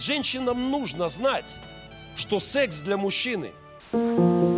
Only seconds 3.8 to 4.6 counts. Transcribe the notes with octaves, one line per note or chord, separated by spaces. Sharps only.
A#3
F3
F3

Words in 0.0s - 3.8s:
Женщинам нужно знать, что секс для мужчины